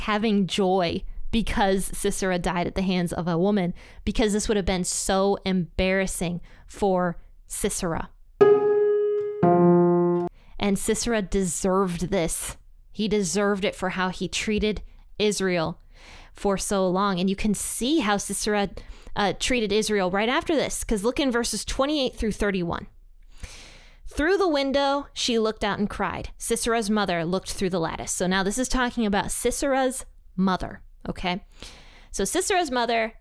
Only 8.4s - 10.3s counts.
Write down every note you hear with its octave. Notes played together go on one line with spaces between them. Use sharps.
G#4
F3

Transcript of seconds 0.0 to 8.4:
having joy because Sisera died at the hands of a woman, because this would have been so embarrassing for Sisera.